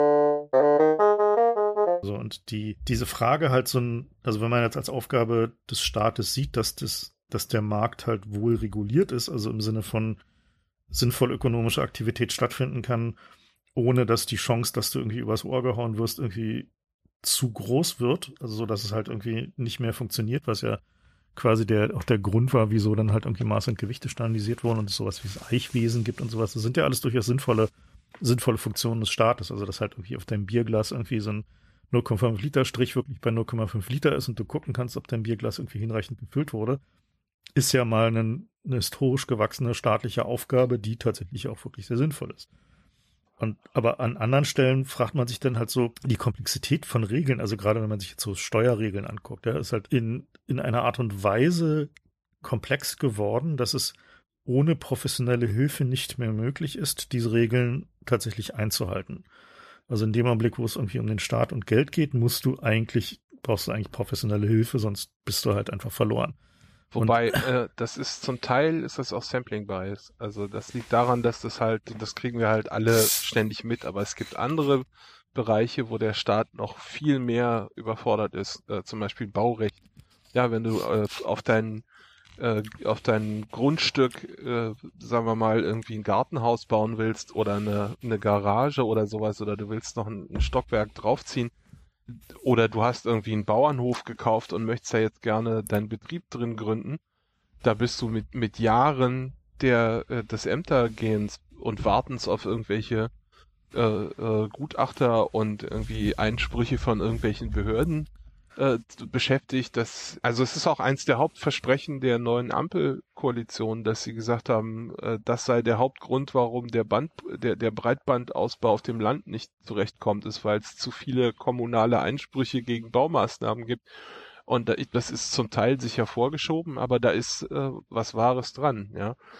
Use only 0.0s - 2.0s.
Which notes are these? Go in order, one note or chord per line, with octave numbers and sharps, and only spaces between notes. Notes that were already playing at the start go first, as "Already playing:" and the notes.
Already playing: D3
C3
D3
D#3
G#3
G#3
A#3
G#3
G#3
F3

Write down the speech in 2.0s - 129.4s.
So und die diese Frage halt so ein, also wenn man jetzt als Aufgabe des Staates sieht, dass das dass der Markt halt wohl reguliert ist, also im Sinne von sinnvoll ökonomische Aktivität stattfinden kann, ohne dass die Chance, dass du irgendwie übers Ohr gehauen wirst, irgendwie zu groß wird, also so, dass es halt irgendwie nicht mehr funktioniert, was ja quasi der auch der Grund war, wieso dann halt irgendwie Maß und Gewichte standardisiert wurden und sowas wie das Eichwesen gibt und sowas. Das sind ja alles durchaus sinnvolle, sinnvolle Funktionen des Staates. Also dass halt irgendwie auf deinem Bierglas irgendwie so ein 0,5 Liter Strich wirklich bei 0,5 Liter ist und du gucken kannst, ob dein Bierglas irgendwie hinreichend gefüllt wurde ist ja mal eine, eine historisch gewachsene staatliche Aufgabe, die tatsächlich auch wirklich sehr sinnvoll ist. Und, aber an anderen Stellen fragt man sich dann halt so die Komplexität von Regeln, also gerade wenn man sich jetzt so Steuerregeln anguckt, ja, ist halt in, in einer Art und Weise komplex geworden, dass es ohne professionelle Hilfe nicht mehr möglich ist, diese Regeln tatsächlich einzuhalten. Also in dem Augenblick, wo es irgendwie um den Staat und Geld geht, musst du eigentlich, brauchst du eigentlich professionelle Hilfe, sonst bist du halt einfach verloren. Wobei, äh, das ist zum Teil ist das auch Sampling Bias. Also das liegt daran, dass das halt, das kriegen wir halt alle ständig mit, aber es gibt andere Bereiche, wo der Staat noch viel mehr überfordert ist, äh, zum Beispiel Baurecht. Ja, wenn du äh, auf dein äh, auf dein Grundstück, äh, sagen wir mal, irgendwie ein Gartenhaus bauen willst oder eine, eine Garage oder sowas oder du willst noch ein, ein Stockwerk draufziehen oder du hast irgendwie einen Bauernhof gekauft und möchtest ja jetzt gerne deinen Betrieb drin gründen, da bist du mit, mit Jahren der, äh, des Ämtergehens und Wartens auf irgendwelche äh, äh, Gutachter und irgendwie Einsprüche von irgendwelchen Behörden äh, beschäftigt. Dass, also es ist auch eins der Hauptversprechen der neuen Ampelkoalition, dass sie gesagt haben, äh, das sei der Hauptgrund, warum der Band, der, der Breitbandausbau auf dem Land nicht zurechtkommt, ist, weil es zu viele kommunale Einsprüche gegen Baumaßnahmen gibt. Und das ist zum Teil sicher vorgeschoben, aber da ist äh, was Wahres dran, ja.